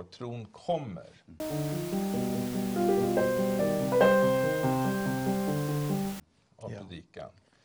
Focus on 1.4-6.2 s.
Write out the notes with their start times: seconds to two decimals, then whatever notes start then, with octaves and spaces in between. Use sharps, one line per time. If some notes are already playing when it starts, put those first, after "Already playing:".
Already playing: D#4
1.50 D3
1.72 F3
1.92 G3
2.13 B2
2.34 B2
2.54 G3
2.75 G3 F4
2.88 G4
2.97 B2
3.02 F4
3.17 B2 C5
3.38 G3
3.59 D#3 D5
3.80 C3
3.92 B4
4.01 G3 C5
4.22 C3
4.43 D#3
4.63 C3
4.85 G3
5.05 C3
5.26 G3
5.47 D3
5.68 D3
5.89 G3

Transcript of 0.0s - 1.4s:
Tron kommer